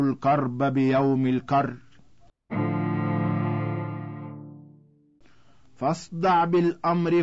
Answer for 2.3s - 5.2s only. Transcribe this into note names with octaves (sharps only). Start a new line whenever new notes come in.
A2 D3 F3